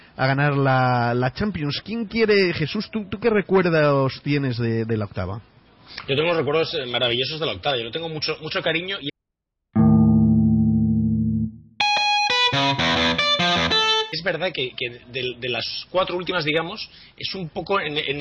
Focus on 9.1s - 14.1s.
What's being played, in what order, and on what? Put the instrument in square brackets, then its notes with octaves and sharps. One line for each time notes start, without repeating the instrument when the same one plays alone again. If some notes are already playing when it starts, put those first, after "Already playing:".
[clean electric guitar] D#2 A2
[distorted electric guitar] G#5
G#5
B4
C#3
E2
E2
D5
F3
E2
A4